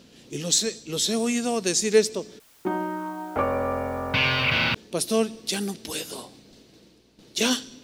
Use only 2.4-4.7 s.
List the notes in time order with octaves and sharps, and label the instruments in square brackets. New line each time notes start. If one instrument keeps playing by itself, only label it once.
[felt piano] F#3 D#4
F1 C#5 D6
[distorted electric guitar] C3
A#2 E3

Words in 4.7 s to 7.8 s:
pastor, ya no puedo. Ya,